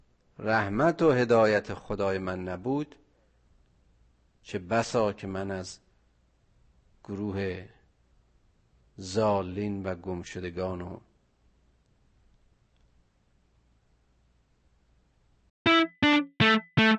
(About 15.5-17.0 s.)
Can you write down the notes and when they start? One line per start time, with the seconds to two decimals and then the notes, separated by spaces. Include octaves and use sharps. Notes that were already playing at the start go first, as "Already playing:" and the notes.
15.67 E4
16.03 D4
16.41 A3
16.78 A3